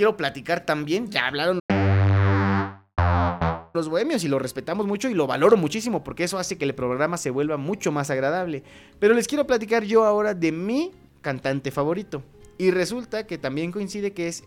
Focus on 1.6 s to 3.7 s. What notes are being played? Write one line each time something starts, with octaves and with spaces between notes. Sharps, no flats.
G2
F2
E2